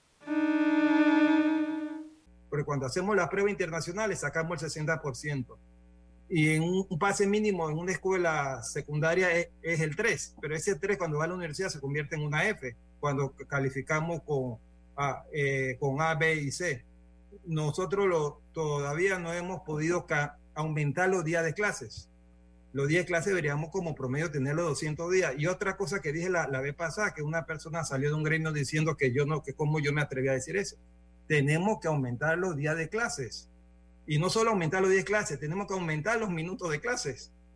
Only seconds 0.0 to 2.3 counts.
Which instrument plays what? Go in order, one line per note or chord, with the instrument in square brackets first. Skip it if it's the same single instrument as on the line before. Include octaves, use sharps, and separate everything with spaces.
[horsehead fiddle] D4 D#4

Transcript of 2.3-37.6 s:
porque cuando hacemos las pruebas internacionales sacamos el 60%. Y en un pase mínimo en una escuela secundaria es, el 3, pero ese 3 cuando va a la universidad se convierte en una F, cuando calificamos con A, eh, con A B y C. Nosotros lo, todavía no hemos podido aumentar los días de clases. Los días de clase deberíamos como promedio tener los 200 días. Y otra cosa que dije la, la vez pasada, que una persona salió de un gremio diciendo que yo no, que cómo yo me atreví a decir eso. Tenemos que aumentar los días de clases. Y no solo aumentar los días de clases, tenemos que aumentar los minutos de clases.